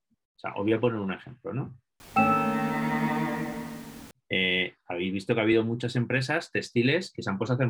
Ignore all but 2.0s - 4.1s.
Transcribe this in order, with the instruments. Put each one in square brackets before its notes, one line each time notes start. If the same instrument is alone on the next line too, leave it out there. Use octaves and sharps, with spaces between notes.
[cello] D#3 A#3 [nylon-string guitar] A3 C#4 D4 [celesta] G5 E6 E7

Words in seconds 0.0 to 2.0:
O sea, os voy a poner un ejemplo, ¿no?